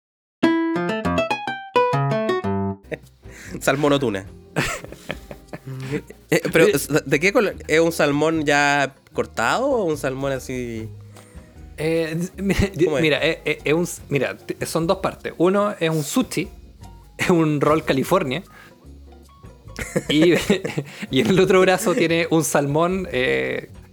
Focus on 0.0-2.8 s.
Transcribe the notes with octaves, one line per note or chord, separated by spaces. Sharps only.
E4
F3
A3
F2
E5
G#5
G5
B4
C#3
A3
F#4
G2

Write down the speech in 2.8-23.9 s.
Salmón o tuna. Eh, pero, ¿de qué color? ¿Es un salmón ya cortado o un salmón así? Eh, mi- ¿Cómo es? mira, eh, eh, un, mira, son dos partes. Uno es un sushi, es un roll California. Y, y en el otro brazo tiene un salmón eh,